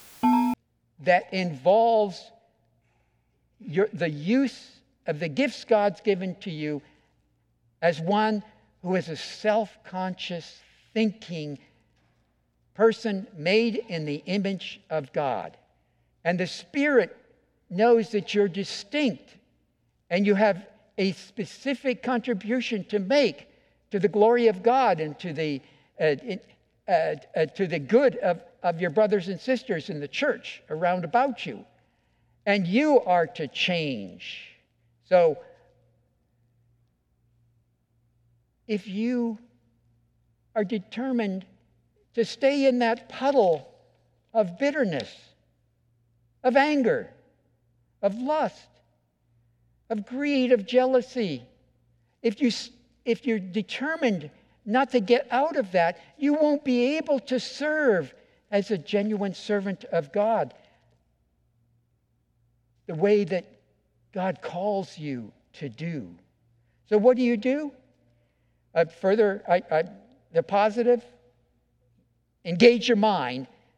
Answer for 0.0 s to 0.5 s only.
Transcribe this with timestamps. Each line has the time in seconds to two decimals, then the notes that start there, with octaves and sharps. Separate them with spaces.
0.23 B3 A5
0.33 A#5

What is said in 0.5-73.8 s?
that involves your, the use of the gifts God's given to you as one who is a self conscious, thinking person made in the image of God. And the Spirit knows that you're distinct and you have a specific contribution to make to the glory of God and to the, uh, uh, uh, to the good of, of your brothers and sisters in the church around about you and you are to change. So, if you are determined to stay in that puddle of bitterness, of anger, of lust, of greed, of jealousy, if, you, if you're determined not to get out of that, you won't be able to serve as a genuine servant of God the way that God calls you to do. So, what do you do? Uh, further, I, I, the positive, engage your mind.